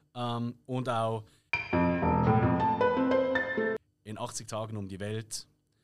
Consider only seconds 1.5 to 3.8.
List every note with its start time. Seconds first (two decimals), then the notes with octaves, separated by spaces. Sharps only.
1.53 D7
1.73 F2
2.02 E1
2.27 A2
2.43 F2
2.60 A5
2.81 B4
2.97 C4
3.11 C5
3.35 A6
3.57 A3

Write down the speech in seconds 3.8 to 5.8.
in 80 Tagen um die Welt